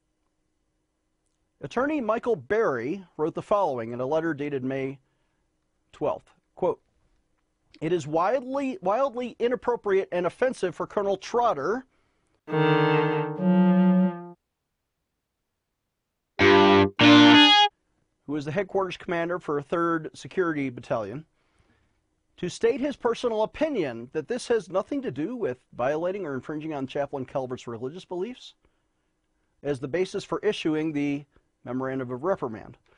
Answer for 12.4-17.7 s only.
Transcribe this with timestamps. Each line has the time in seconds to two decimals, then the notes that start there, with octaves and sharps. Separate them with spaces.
12.51 D3 D#3
13.40 F3 F#3
16.40 G2 F4 G4
17.01 A#2 D4 F4
17.34 G#4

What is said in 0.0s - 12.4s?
Attorney Michael Berry wrote the following in a letter dated May 12th. Quote, it is wildly, wildly inappropriate and offensive for Colonel Trotter,